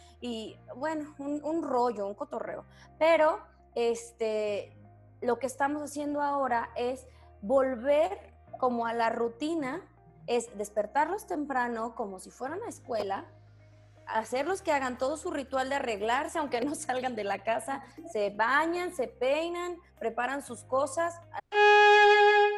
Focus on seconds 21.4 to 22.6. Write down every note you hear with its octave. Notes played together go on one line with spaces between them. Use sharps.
G#4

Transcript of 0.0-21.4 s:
Y bueno, un, un rollo, un cotorreo. Pero este, lo que estamos haciendo ahora es volver como a la rutina es despertarlos temprano como si fueran a escuela, hacerlos que hagan todo su ritual de arreglarse, aunque no salgan de la casa, se bañan, se peinan, preparan sus cosas,